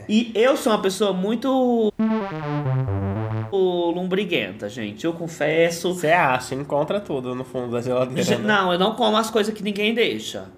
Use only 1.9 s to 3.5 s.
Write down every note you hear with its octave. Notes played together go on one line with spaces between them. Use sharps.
A3
A3
G3
D#3
D3
C3
G2
G2
A2
A2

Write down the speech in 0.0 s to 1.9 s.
E eu sou uma pessoa muito